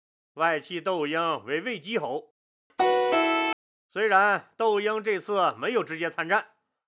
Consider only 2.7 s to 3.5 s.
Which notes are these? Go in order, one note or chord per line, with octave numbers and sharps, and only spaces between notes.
F#4 B4 F#5
E4 A4 E5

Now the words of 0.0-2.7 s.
外戚窦婴为魏姬侯。